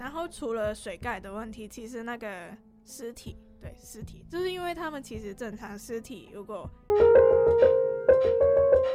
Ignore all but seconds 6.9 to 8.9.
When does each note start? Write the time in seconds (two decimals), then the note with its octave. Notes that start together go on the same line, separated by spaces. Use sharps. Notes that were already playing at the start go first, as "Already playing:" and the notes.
Already playing: G#4
7.00 A#4
7.15 C5
7.31 A#4
7.46 A#4
7.62 C5
8.09 C5
8.25 A#4
8.41 C#5
8.56 C#5
8.72 C5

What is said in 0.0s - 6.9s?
然后除了水盖的问题，其实那个尸体，对尸体，就是因为他们其实正常尸体，如果